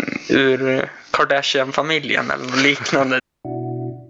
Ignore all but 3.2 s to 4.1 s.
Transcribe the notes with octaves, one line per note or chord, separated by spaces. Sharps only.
B2 D4 E4 F#4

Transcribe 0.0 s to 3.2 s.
ur Kardashian-familjen eller något liknande.